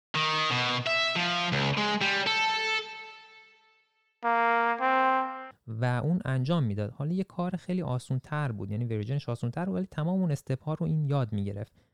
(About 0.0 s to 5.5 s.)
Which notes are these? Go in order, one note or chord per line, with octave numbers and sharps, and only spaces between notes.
D#3
B2
E5
F3
C#2
G#3
G3
A4
A#3
C4